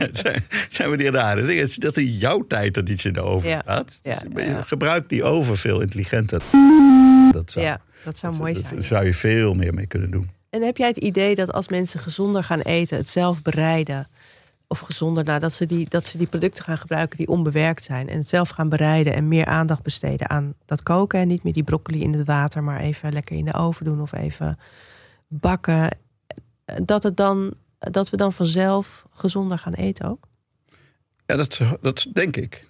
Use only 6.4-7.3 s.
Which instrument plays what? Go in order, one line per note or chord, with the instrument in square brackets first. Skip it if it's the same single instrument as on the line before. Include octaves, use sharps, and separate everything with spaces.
[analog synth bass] C#4
D#4
C#4
C4